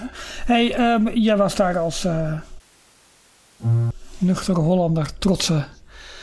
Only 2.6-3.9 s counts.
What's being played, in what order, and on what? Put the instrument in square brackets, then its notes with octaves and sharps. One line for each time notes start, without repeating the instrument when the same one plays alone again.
[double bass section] A#2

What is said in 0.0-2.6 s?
Hey, ehm, jij was daar als eh,